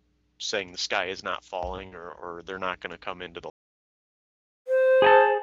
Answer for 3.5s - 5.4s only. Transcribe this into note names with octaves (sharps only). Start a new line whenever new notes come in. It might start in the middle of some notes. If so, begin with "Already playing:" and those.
C5
G#4 G#5 A5